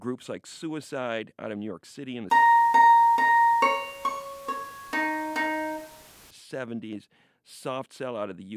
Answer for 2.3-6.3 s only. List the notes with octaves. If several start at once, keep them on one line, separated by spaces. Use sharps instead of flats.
A#5
A#5
A#5
C#5
C#6
C#5
D#4
D#4